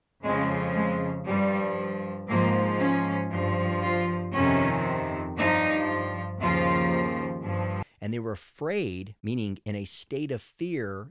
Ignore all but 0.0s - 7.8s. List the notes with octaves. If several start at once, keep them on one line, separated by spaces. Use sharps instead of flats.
F2 C#3 F3 G#3
G#3
G2 F3 G3
G#2 F3 A#3
C#4
G2 F3
F4
F2 C3 D#3 C#4
G2 F3 D#4
D#2 C#3 F3 F4
G2 F3